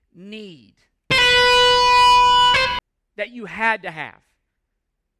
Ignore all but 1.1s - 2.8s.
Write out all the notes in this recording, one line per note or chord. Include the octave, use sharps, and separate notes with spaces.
C5
B4
C5